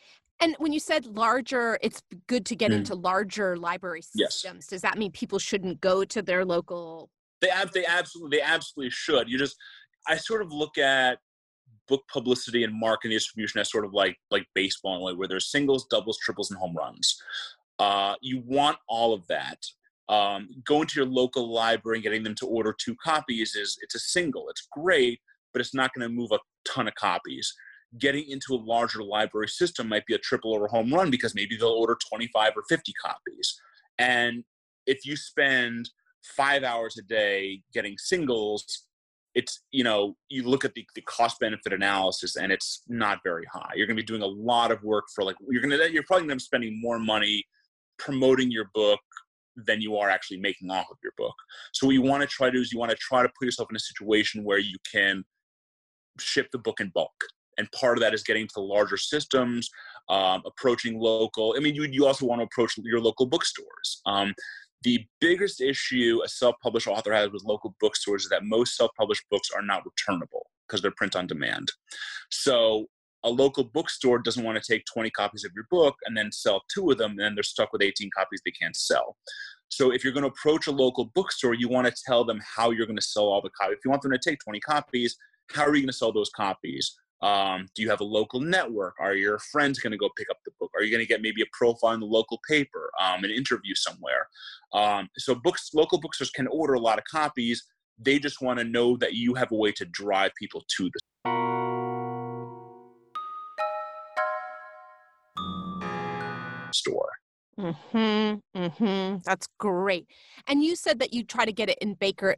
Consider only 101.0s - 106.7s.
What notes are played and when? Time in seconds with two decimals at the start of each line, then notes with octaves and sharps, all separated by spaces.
101.25 B2 F4 F#4 A#4 F#5 B5
103.15 D#6
103.58 D#5 G#5 E6
104.17 D#5 F#5 C6 E6 F6 G#6
105.37 F1 F#3 D6 D#6
105.81 A1 B2 F3 G#4
106.21 F#6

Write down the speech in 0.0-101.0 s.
And when you said larger, it's good to get Mm. into larger library Yes. systems. Does that mean people shouldn't go to their local? They ab- they absolutely they absolutely should. You just I sort of look at book publicity and marketing distribution as sort of like like baseball, like where there's singles, doubles, triples, and home runs. Uh, you want all of that. Um, going to your local library and getting them to order two copies is it's a single. It's great, but it's not going to move a ton of copies. Getting into a larger library system might be a triple or a home run because maybe they'll order 25 or 50 copies. And if you spend five hours a day getting singles, it's you know you look at the, the cost benefit analysis and it's not very high. You're going to be doing a lot of work for like you're going to you're probably going to be spending more money promoting your book than you are actually making off of your book. So what you want to try to do is you want to try to put yourself in a situation where you can ship the book in bulk. And part of that is getting to the larger systems, um, approaching local. I mean, you, you also want to approach your local bookstores. Um, the biggest issue a self-published author has with local bookstores is that most self-published books are not returnable because they're print on demand. So a local bookstore doesn't want to take 20 copies of your book and then sell two of them, and then they're stuck with 18 copies they can't sell. So if you're going to approach a local bookstore, you want to tell them how you're going to sell all the copies. If you want them to take 20 copies, how are you going to sell those copies? Um, do you have a local network? Are your friends going to go pick up the book? Are you going to get maybe a profile in the local paper, um, an interview somewhere? Um, so books, local bookstores can order a lot of copies. They just want to know that you have a way to drive people to the